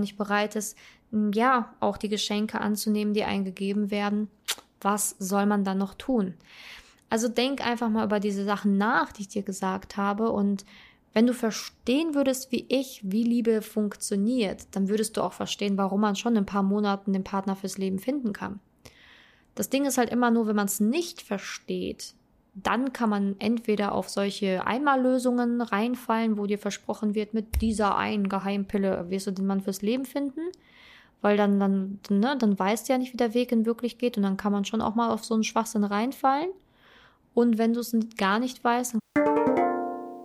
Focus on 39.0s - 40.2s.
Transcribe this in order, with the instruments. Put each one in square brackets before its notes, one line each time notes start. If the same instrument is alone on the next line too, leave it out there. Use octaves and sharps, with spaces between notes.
[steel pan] D4
A4
A#4
C4
F4